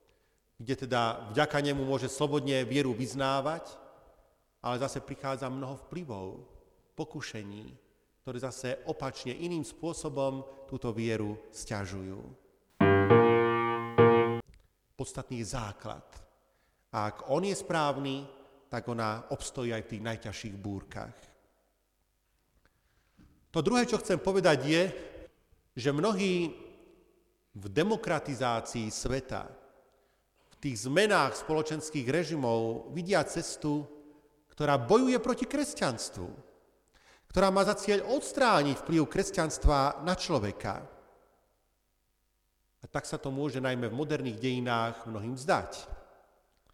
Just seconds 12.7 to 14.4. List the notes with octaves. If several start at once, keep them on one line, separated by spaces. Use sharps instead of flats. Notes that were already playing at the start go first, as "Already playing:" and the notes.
G2
A#2
A#2